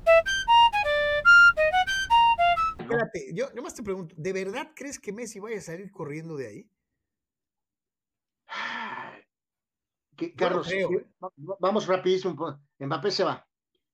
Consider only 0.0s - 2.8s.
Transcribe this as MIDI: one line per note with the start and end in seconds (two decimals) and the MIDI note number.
0.06 0.18 76
0.26 0.42 91
0.47 0.66 82
0.73 0.82 80
0.84 1.19 74
1.25 1.48 89
1.57 1.71 75
1.72 1.82 78
1.87 2.04 91
2.10 2.32 82
2.38 2.53 77
2.56 2.69 88